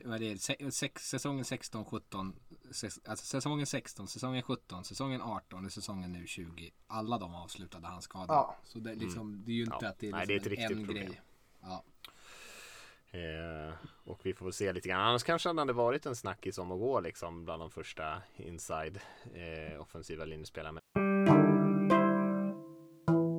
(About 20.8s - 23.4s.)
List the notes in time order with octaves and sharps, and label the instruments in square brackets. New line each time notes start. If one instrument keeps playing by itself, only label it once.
[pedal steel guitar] G3
[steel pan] D3 D#3 E4
E4 C5
E3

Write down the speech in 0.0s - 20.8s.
Vad är det? Sex, säsongen 16, 17. Ses, alltså säsongen 16, säsongen 17, säsongen 18 och säsongen nu 20. Alla de avslutade han skadad. Ja. Så det, är liksom, det är ju inte Ja. att det är, Nej, liksom det är ett en, problem. grej. Ja. Eh, och vi får väl se lite grann. Annars kanske han hade varit en snackis om att gå liksom bland de första inside eh, offensiva linjespelarna.